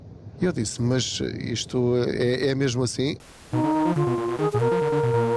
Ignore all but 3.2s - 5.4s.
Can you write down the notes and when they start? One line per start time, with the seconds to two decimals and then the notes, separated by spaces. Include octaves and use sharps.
3.53 B2 D#4
3.64 D3
3.75 D#3
3.85 F3
3.96 D3 F4
4.07 B2
4.18 A#2
4.28 B2
4.39 D#3 G#4
4.52 A#2 G#4
4.60 B2 A#4
4.72 F3
4.81 D3
4.92 D3
5.03 B2
5.14 A#2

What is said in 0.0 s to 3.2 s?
E eu disse, mas isto é, é mesmo assim?